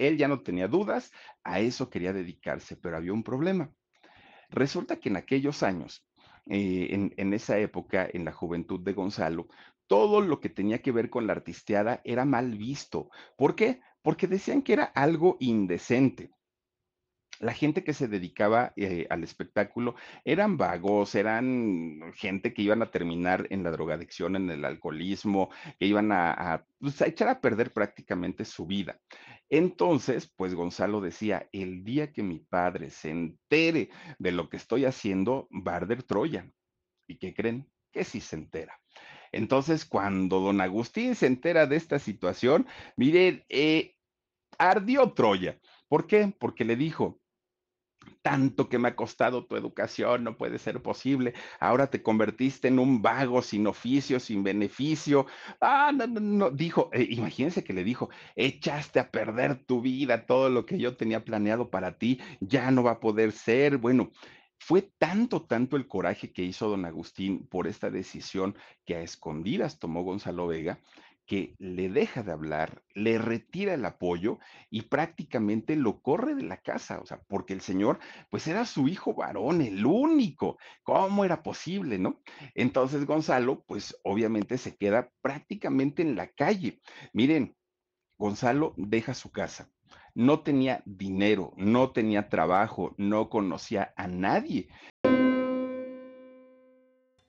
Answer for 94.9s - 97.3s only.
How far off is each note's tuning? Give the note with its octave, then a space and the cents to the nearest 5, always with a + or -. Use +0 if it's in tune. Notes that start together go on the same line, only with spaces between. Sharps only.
C4 -30